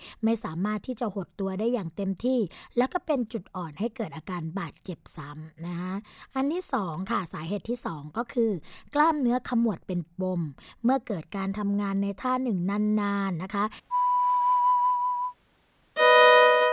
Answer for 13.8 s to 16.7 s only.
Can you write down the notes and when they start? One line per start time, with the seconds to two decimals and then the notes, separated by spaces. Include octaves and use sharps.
13.91 B5
15.97 B4 D5 D#5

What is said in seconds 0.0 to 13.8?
ไม่สามารถที่จะหดตัวได้อย่างเต็มที่แล้วก็เป็นจุดอ่อนให้เกิดอาการบาดเจ็บซ้ำนะคะ อันที่2ค่ะสาเหตุที่ 2 ก็คือ กล้ามเนื้อขมวดเป็นปมเมื่อเกิดการทำงานในท่าหนึ่งนานๆนะคะ